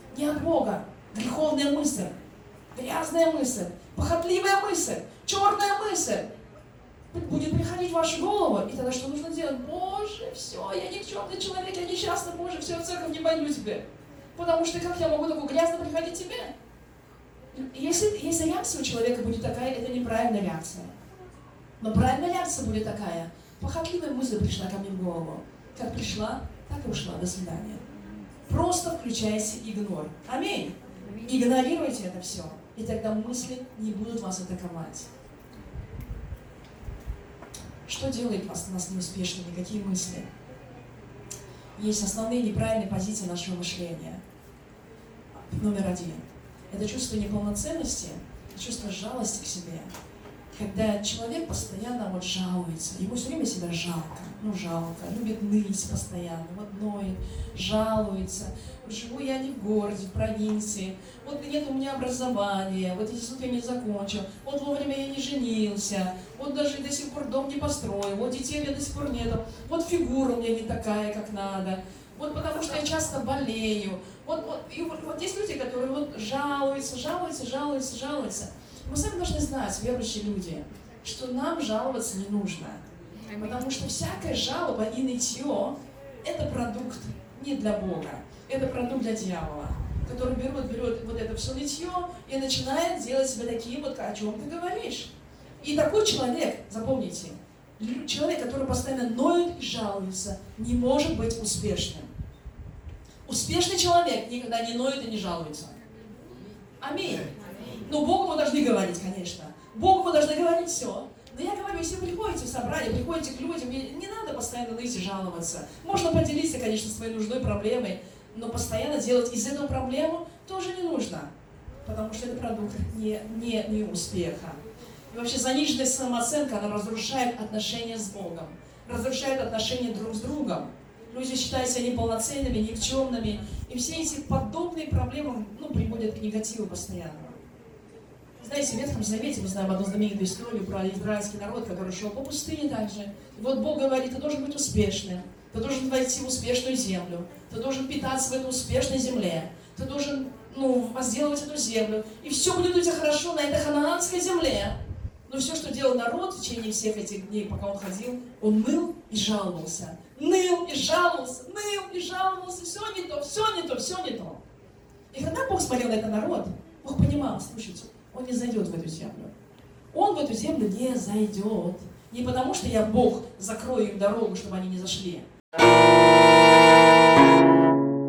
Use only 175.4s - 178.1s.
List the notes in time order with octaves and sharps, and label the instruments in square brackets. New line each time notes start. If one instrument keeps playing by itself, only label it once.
[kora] A#2 F#5 [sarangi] E3 [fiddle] A#4
[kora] C#3 E4 F4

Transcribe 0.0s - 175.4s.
Не от Бога. Греховная мысль, грязная мысль, похотливая мысль, черная мысль будет приходить в вашу голову, и тогда что нужно делать? Боже, все, я никчемный человек, я несчастный, Боже, все, в церковь не пойду тебе. Потому что как я могу такую грязно приходить тебе? Если, если реакция у человека будет такая, это неправильная реакция. Но правильная реакция будет такая. Похотливая мысль пришла ко мне в голову. Как пришла, так и ушла. До свидания. Просто включайте игнор. Аминь. Игнорируйте это все. И тогда мысли не будут вас атаковать. Что делает вас, нас неуспешными? Какие мысли? Есть основные неправильные позиции нашего мышления. Номер один. Это чувство неполноценности, чувство жалости к себе когда человек постоянно вот жалуется, ему все время себя жалко, ну жалко, любит ныть постоянно, вот ноет, жалуется, живу я не в городе, в провинции, вот нет у меня образования, вот институт я не закончил, вот вовремя я не женился, вот даже до сих пор дом не построил, вот детей у меня до сих пор нету, вот фигура у меня не такая, как надо, вот потому что я часто болею, вот, вот, и вот, вот есть люди, которые вот жалуются, жалуются, жалуются, жалуются, мы сами должны знать, верующие люди, что нам жаловаться не нужно. Потому что всякая жалоба и нытье– это продукт не для Бога. это продукт для дьявола, который берет, берет вот это все нытье и начинает делать себя таким, вот о чем ты говоришь. И такой человек, запомните, человек, который постоянно ноет и жалуется, не может быть успешным. Успешный человек никогда не ноет и не жалуется. Аминь. Но Богу мы должны говорить, конечно. Богу мы должны говорить все. Но я говорю, если вы приходите в собрание, приходите к людям, не надо постоянно ныть и жаловаться. Можно поделиться, конечно, своей нужной проблемой, но постоянно делать из этого проблему тоже не нужно. Потому что это продукт не, не, не успеха. И вообще заниженная самооценка, она разрушает отношения с Богом, разрушает отношения друг с другом. Люди считают себя неполноценными, никчемными, и все эти подобные проблемы ну, приводят к негативу постоянно. Знаете, в Ветхом Завете мы знаем одну знаменитую историю про израильский народ, который шел по пустыне также. И вот Бог говорит, ты должен быть успешным, ты должен войти в успешную землю, ты должен питаться в этой успешной земле, ты должен ну, возделывать эту землю, и все будет у тебя хорошо на этой ханаанской земле. Но все, что делал народ в течение всех этих дней, пока он ходил, он ныл и жаловался. Ныл и жаловался, ныл и жаловался, все не то, все не то, все не то. И когда Бог смотрел на этот народ, Бог понимал, слушайте, он не зайдет в эту землю. Он в эту землю не зайдет. Не потому, что я Бог закрою им дорогу, чтобы они не зашли,